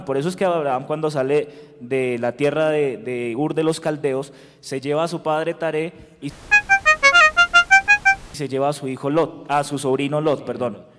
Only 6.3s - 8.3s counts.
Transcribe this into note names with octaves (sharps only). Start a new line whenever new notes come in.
G#5
G5
D#5
C#5
F5
D#5
F5
F5
G5
G#5
G5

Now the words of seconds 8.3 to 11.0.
se lleva a su hijo Lot, a su sobrino Lot, perdón,